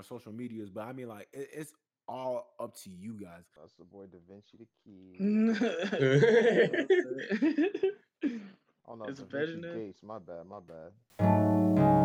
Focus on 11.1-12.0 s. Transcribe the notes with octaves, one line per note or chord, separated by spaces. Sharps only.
G#2 F#3 A3
C#2 C#3 G#3